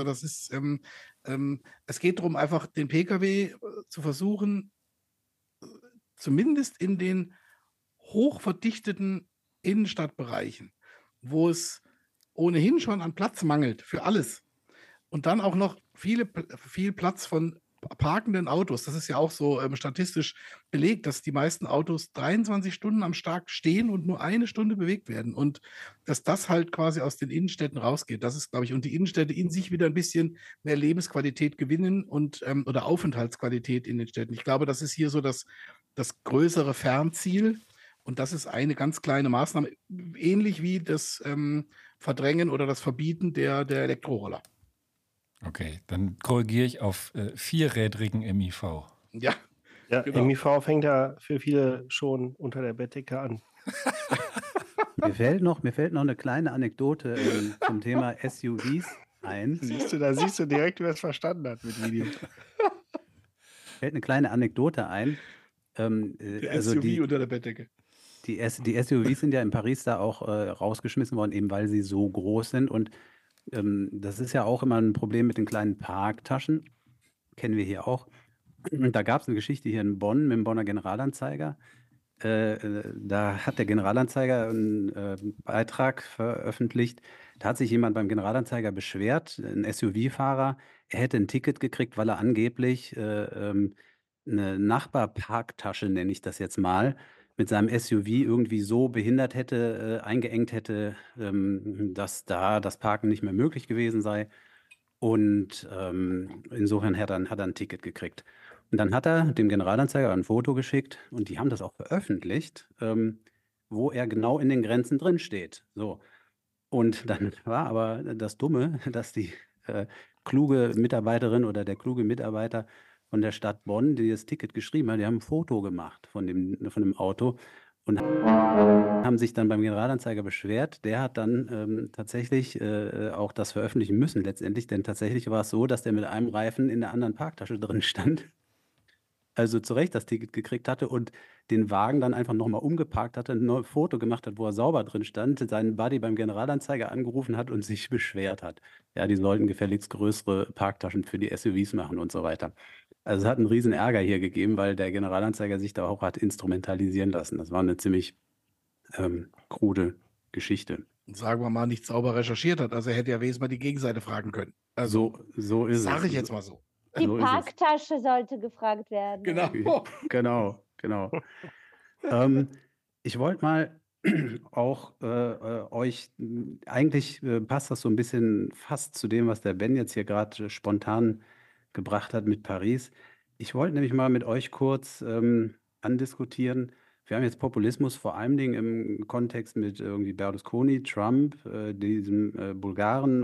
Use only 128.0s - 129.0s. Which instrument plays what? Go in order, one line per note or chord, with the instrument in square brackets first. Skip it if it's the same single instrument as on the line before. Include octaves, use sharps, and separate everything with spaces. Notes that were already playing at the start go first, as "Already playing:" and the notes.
Already playing: [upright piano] C3 D#3 F#3 C4 D#4
[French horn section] A2
G#2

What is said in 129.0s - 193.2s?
haben sich dann beim Generalanzeiger beschwert. Der hat dann ähm, tatsächlich äh, auch das veröffentlichen müssen letztendlich, denn tatsächlich war es so, dass der mit einem Reifen in der anderen Parktasche drin stand. Also zu Recht das Ticket gekriegt hatte und den Wagen dann einfach nochmal umgeparkt hatte, ein neues Foto gemacht hat, wo er sauber drin stand, seinen Buddy beim Generalanzeiger angerufen hat und sich beschwert hat. Ja, die sollten gefälligst größere Parktaschen für die SUVs machen und so weiter. Also es hat einen riesen Ärger hier gegeben, weil der Generalanzeiger sich da auch hat instrumentalisieren lassen. Das war eine ziemlich ähm, krude Geschichte. Sagen wir mal, nicht sauber recherchiert hat. Also er hätte ja wenigstens mal die Gegenseite fragen können. Also so, so ist sag es. Sage ich jetzt mal so. Die so Parktasche sollte gefragt werden. Genau. genau, genau. ähm, ich wollte mal auch äh, äh, euch, eigentlich äh, passt das so ein bisschen fast zu dem, was der Ben jetzt hier gerade spontan gebracht hat mit Paris. Ich wollte nämlich mal mit euch kurz ähm, andiskutieren. Wir haben jetzt Populismus vor allen Dingen im Kontext mit irgendwie Berlusconi, Trump, äh, diesem äh, Bulgaren